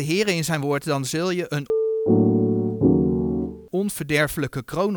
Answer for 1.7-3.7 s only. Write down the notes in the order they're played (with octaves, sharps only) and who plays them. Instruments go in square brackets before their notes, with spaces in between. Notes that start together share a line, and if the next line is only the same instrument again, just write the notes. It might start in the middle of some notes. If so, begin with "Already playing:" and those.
Already playing: [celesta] A4
[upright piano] A2 F#3 A#3 D4
D#2 C#3 F#3 A#3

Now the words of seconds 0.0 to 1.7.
de Heer in zijn woord, dan zul je een